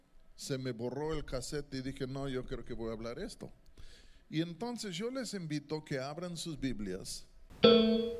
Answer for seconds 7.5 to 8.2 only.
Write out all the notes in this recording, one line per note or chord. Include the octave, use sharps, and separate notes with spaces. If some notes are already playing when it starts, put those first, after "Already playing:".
A3 A#4